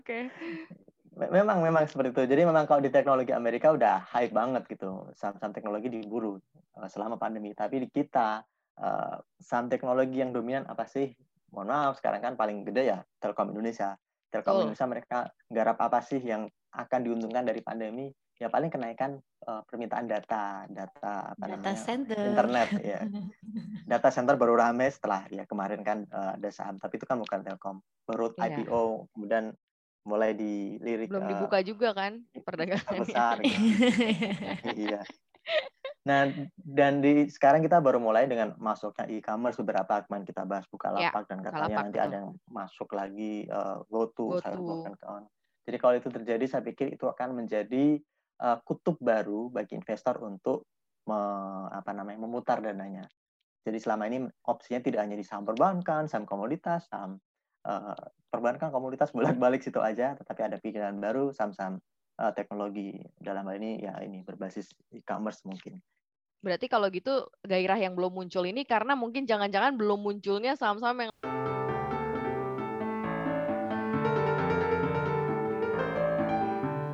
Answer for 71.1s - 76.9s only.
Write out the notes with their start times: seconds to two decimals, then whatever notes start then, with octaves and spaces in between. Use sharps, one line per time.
71.23 C3 A4
71.46 G3 A4
71.68 D2 G4
71.91 A#3 A4
72.13 C3 A4
72.25 G4
72.36 G3
72.58 A2 A4
72.81 A3
73.04 A1
73.26 D4
73.48 A2
73.71 A3
73.93 D3 A4
74.05 A#4
74.16 G3 A4
74.26 A#4
74.38 F2 A4
74.50 A#4
74.61 F2 A4
74.71 A#4
74.83 D3 A4
74.95 A#4
75.05 G3 A4
75.28 A2 A4
75.45 A4
75.50 G3
75.62 A#4
75.73 A1
75.79 C5
75.95 A1 D5
76.18 A2
76.29 G5
76.41 G3
76.63 D3